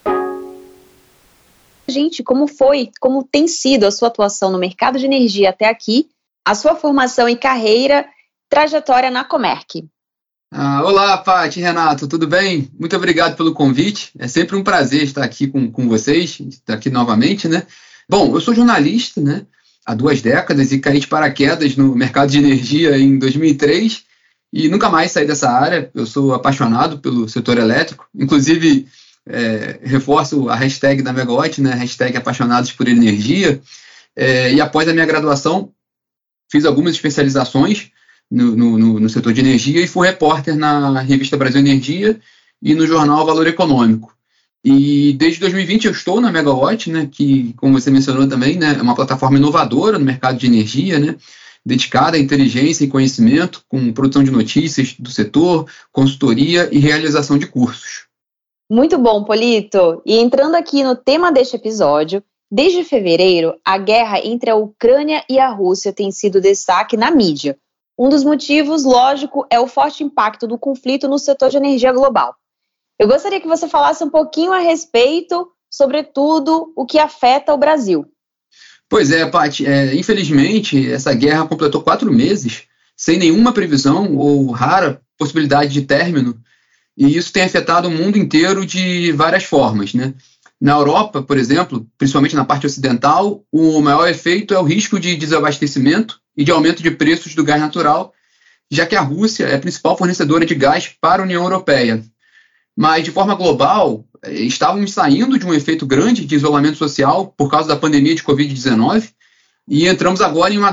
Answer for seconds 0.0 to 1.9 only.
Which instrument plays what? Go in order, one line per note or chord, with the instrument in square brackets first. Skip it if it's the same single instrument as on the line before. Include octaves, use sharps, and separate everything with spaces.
[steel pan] C#4 F#4 G#4 D#5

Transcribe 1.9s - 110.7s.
gente como foi, como tem sido a sua atuação no mercado de energia até aqui, a sua formação e carreira, trajetória na Comerc. Ah, olá, Paty, Renato, tudo bem? Muito obrigado pelo convite. É sempre um prazer estar aqui com, com vocês, estar aqui novamente, né? Bom, eu sou jornalista, né? Há duas décadas e caí de paraquedas no mercado de energia em 2003 e nunca mais saí dessa área. Eu sou apaixonado pelo setor elétrico, inclusive é, reforço a hashtag da Megawatt, né, hashtag apaixonados por energia, é, e após a minha graduação fiz algumas especializações no, no, no, setor de energia e fui repórter na revista Brasil Energia e no jornal Valor Econômico. E desde 2020 eu estou na Megawatt, né, que, como você mencionou também, né, é uma plataforma inovadora no mercado de energia, né, dedicada à inteligência e conhecimento, com produção de notícias do setor, consultoria e realização de cursos. Muito bom, Polito. E entrando aqui no tema deste episódio, desde fevereiro, a guerra entre a Ucrânia e a Rússia tem sido destaque na mídia, Um dos motivos, lógico, é o forte impacto do conflito no setor de energia global. Eu gostaria que você falasse um pouquinho a respeito, sobretudo, o que afeta o Brasil. Pois é, Paty, é, infelizmente, essa guerra completou quatro meses sem nenhuma previsão ou rara possibilidade de término, e isso tem afetado o mundo inteiro de várias formas. Né? Na Europa, por exemplo, principalmente na parte ocidental, o maior efeito é o risco de desabastecimento e de aumento de preços do gás natural, já que a Rússia é a principal fornecedora de gás para a União Europeia. Mas, de forma global, estávamos saindo de um efeito grande de isolamento social por causa da pandemia de Covid-19 e entramos agora em uma